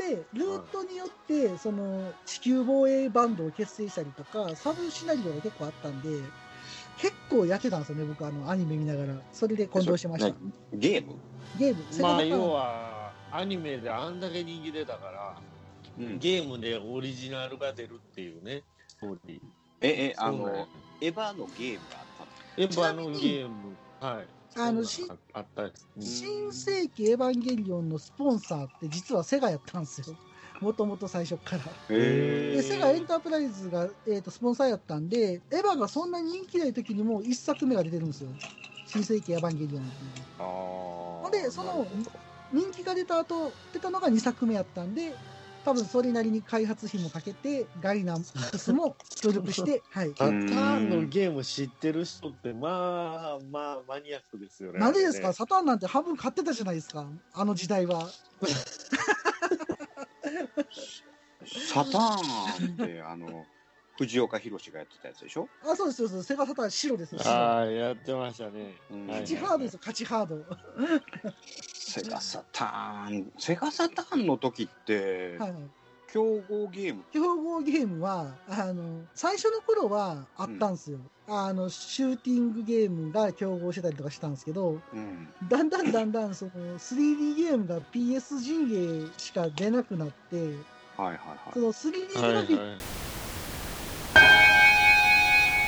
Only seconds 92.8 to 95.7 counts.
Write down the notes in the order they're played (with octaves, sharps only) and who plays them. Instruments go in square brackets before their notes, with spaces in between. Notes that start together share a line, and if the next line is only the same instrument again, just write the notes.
[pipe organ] F#5 G#5 [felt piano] G6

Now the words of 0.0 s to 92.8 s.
で、ルートによって、その、地球防衛バンドを結成したりとか、サブシナリオが結構あったんで、結構やってたんですよね、僕、あの、アニメ見ながら。それで混同してました。ゲーム？ゲーム、まあ、要は、アニメであんだけ人気出たから、うん。ゲームでオリジナルが出るっていうね、ストーリー。え、え、あの、エヴァのゲームがあったの？エヴァのゲーム、はい。あのそうなんあった新世紀エヴァンゲリオンのスポンサーって実はセガやったんですよ。もともと最初から。へで、セガエンタープライズが、えー、とスポンサーやったんで、エヴァがそんなに人気ない時にも一作目が出てるんですよ。新世紀エヴァンゲリオンっていう。で、その 人気が出た後、出たのが2作目やったんで、多分それなりに開発費もかけて、ガイナムスも協力して、 はい。サターンのゲーム知ってる人って、まあ、まあ、マニアックですよね。なんでですか？あサターンなんて半分買ってたじゃないですか。あの時代は。サターンって、あの、藤岡弘がやってたやつでしょ？あ、そうです、そうです。セガサターン白ですあー、やってましたね。うんはい勝ちハードですよ、勝ちハード。セガサターン、セガサターンの時って、はいはい。競合ゲーム、競合ゲームは、あの、最初の頃はあったんですよ。あの、シューティングゲームが競合してたりとかしたんですけど、うん。だんだんだんだん、その、3D ゲームが PS 陣営しか出なくなって、はいはいはその 3D グはいラフィッはい。